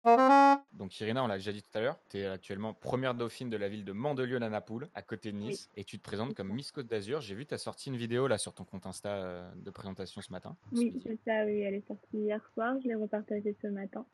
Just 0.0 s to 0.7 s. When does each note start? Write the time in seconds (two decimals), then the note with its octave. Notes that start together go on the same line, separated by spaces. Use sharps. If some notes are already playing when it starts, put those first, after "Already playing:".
0.06 A#3
0.17 C4
0.28 C#4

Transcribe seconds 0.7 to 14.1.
Donc Irina, on l'a déjà dit tout à l'heure, tu es actuellement première dauphine de la ville de Mandelieu-la-Napoule, à côté de Nice, et tu te présentes comme Miss Côte d'Azur. J'ai vu, tu as sorti une vidéo là sur ton compte Insta euh, de présentation ce matin. Oui, c'est ça, oui, elle est sortie hier soir, je l'ai repartagée ce matin.